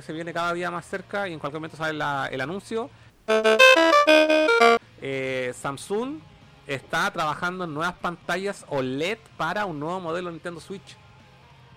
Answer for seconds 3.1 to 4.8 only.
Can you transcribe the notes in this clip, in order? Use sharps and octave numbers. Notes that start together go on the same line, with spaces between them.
A3
A3
C5
E4
D5
D#4
D#4
A#4
A#3